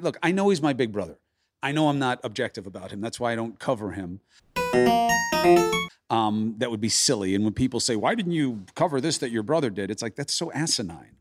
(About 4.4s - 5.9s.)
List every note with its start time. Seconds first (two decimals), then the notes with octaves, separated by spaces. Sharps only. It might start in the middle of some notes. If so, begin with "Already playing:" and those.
4.56 B4
4.73 B2
4.86 A#3
5.09 A#5
5.32 D#4
5.44 F3
5.56 A4
5.73 C#6